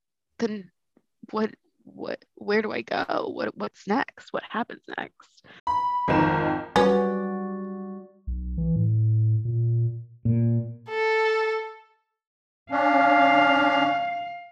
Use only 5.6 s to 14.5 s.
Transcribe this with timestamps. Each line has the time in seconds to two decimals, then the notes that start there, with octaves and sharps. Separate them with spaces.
5.67 B5
6.08 G#1 F2 D#3 D#4 A#4 E7
6.76 G3 C#4 F#4 B4 D5
8.27 B1
8.58 E3
8.76 A2
9.45 A#2
10.25 A#2
10.90 A4
12.71 C#4 D4 F5